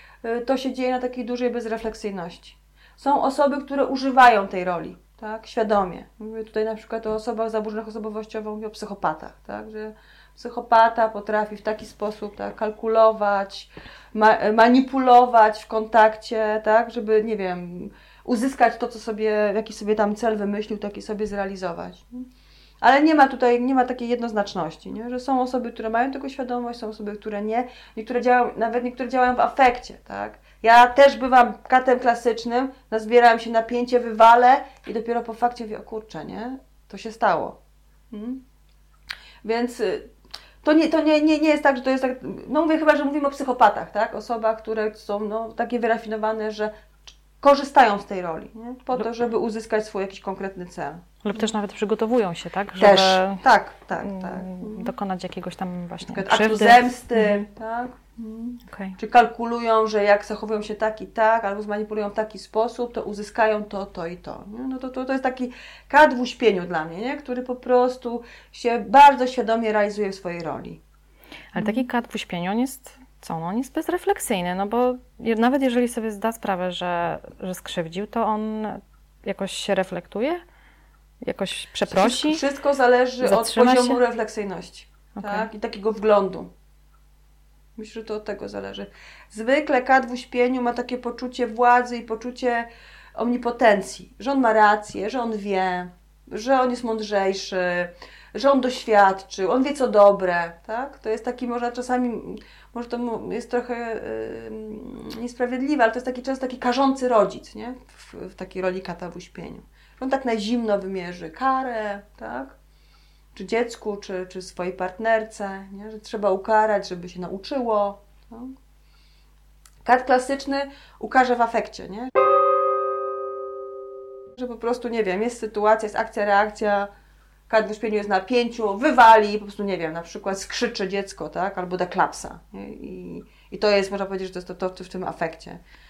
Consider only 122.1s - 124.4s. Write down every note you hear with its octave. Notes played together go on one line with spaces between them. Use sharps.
G4 C5 C#5 D#6